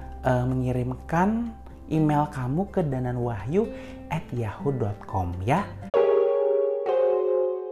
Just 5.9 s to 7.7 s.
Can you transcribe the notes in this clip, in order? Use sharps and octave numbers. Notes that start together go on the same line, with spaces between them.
G4 G#4 A#4 C#5
F#4 G#4 C5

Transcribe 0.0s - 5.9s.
uh, mengirimkan email kamu ke dananwahyu at yahoo.com ya